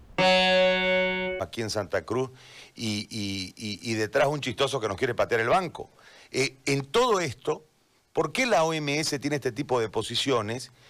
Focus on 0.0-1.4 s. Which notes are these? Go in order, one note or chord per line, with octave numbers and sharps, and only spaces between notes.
F#3